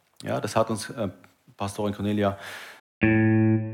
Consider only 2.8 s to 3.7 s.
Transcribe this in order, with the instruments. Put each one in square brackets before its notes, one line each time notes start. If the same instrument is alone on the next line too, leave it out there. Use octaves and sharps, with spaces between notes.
[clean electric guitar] A2